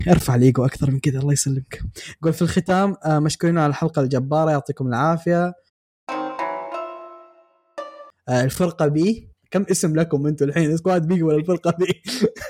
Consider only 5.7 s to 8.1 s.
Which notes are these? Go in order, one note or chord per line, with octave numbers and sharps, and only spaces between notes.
D#3 F#3 C4
E3 F#3
F4 E5
D5